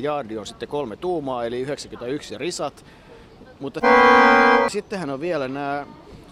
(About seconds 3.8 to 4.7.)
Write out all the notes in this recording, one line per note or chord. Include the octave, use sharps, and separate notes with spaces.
A#3 B3 C#4 B4 G5 C6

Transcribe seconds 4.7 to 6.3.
sittenhän on vielä nämä